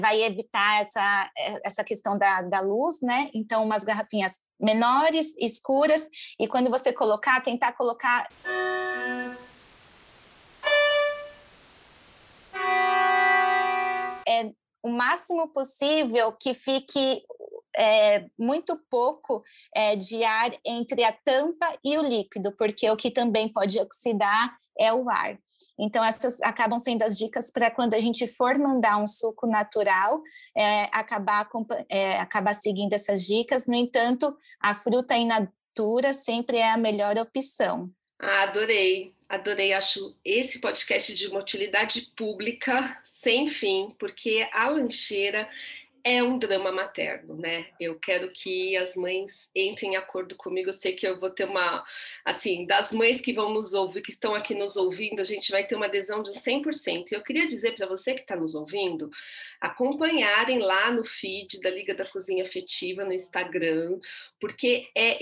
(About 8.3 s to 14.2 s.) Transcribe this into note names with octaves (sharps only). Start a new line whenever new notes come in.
F#4 D#5 A6
B3
D5
B3 F#4 G4